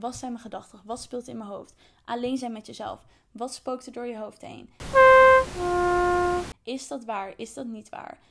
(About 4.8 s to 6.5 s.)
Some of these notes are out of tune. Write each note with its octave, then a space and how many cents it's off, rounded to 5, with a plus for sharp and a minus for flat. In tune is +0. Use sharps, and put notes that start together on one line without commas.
C5 +0
F4 +25